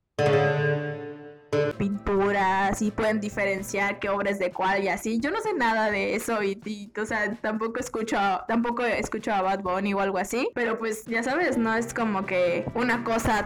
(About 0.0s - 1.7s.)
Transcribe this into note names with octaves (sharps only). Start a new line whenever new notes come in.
D3
C#3
D3
D3